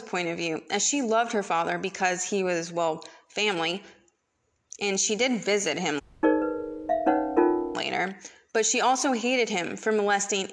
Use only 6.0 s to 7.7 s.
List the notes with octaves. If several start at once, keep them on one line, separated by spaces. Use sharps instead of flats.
D#4 G#4 A#4 C5 D5
B4
E5 F5
C#4 D#4 B4 C#5 F#5
C#4 D#4 F4 A4 A#4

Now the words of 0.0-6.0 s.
point of view, as she loved her father because he was, well, family, and she did visit him